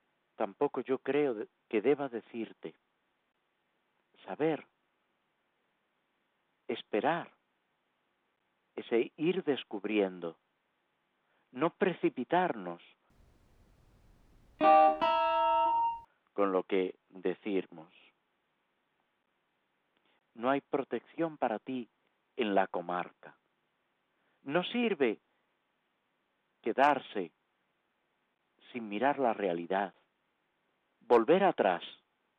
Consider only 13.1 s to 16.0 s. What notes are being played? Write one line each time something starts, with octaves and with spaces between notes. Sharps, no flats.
D#4 G4
E4 A#5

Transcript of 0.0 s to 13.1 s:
tampoco yo creo que deba decirte, saber, esperar, ese ir descubriendo, no precipitarnos